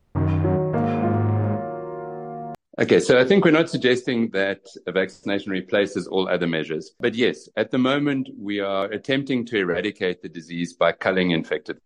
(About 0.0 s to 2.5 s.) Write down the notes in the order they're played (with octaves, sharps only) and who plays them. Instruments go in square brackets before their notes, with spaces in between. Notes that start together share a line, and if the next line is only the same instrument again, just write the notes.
[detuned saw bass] F#2 [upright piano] D#3
[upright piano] F#3
[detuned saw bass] G#2 [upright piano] A#3
[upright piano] F4